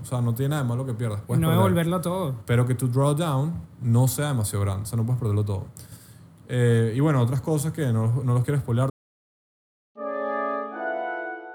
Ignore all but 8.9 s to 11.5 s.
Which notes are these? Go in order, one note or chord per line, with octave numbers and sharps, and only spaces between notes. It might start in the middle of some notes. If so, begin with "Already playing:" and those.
A3 C#4 G#4 D5
E4 F4 A4 B4 E5 F#5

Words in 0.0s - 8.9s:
O sea, no tiene nada de malo que pierdas. Puedes no devolverlo todo. Pero que tu drawdown no sea demasiado grande. O sea, no puedes perderlo todo. Eh, y bueno, otras cosas que no, no los quiero spoilear.